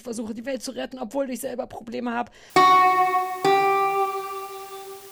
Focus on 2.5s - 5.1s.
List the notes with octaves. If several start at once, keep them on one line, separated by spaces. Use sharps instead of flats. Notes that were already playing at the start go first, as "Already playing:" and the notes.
F#4
G4